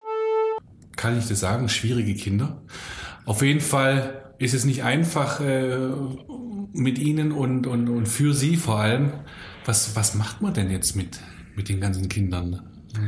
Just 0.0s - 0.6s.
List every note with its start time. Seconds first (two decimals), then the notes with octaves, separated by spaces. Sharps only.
0.04 A4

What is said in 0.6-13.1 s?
kann ich das sagen, schwierige Kinder. Auf jeden Fall ist es nicht einfach äh, mit ihnen und, und, und für sie vor allem. Was, was macht man denn jetzt mit, mit den ganzen Kindern?